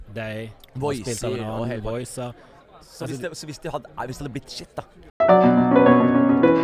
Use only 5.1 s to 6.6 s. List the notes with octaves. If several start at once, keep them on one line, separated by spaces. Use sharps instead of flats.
E5
F#3 D5
B2
B2
C#4 B4
B2 C#5
B2
C#4
C#4
E3 B4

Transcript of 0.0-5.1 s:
deg. Voicer og hele voicer. Så hvis, det, så hvis, det hadde, hvis, det, hadde, blitt shit, da,